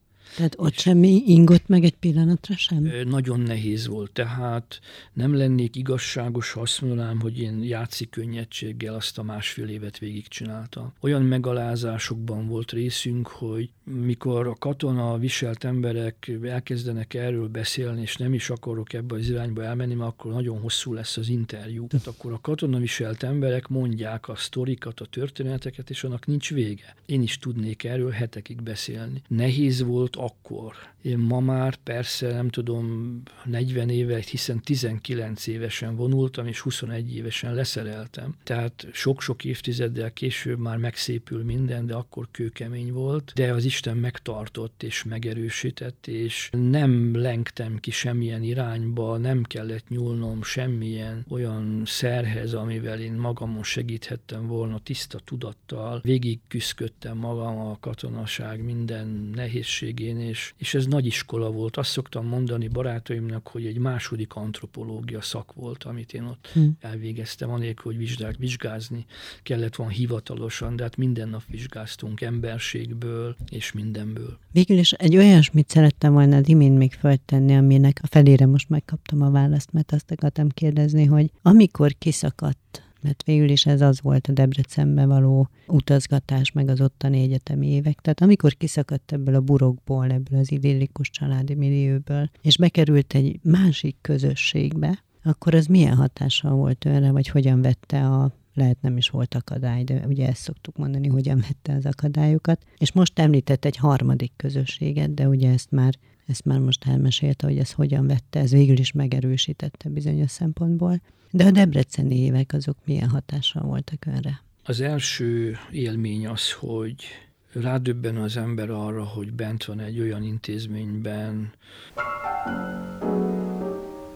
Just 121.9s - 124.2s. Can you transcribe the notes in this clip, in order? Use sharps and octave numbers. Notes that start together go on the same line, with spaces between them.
D5 C#6 E6 F6 C7
F#5 G5 A5
F#1 F#6
F#3 A3 B3 D4 G#4 D#5
D#4 G4 C#5